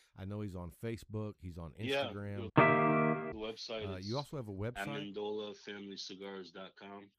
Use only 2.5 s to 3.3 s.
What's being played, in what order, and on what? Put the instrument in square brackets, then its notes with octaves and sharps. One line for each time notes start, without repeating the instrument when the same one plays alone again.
[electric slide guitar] D#3 G3 A#3 D#4 G4 E5